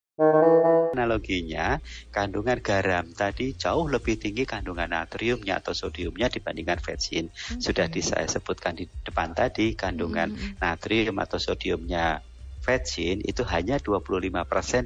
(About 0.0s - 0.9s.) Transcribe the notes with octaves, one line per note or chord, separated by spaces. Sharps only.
D#3
D#3
E3
E3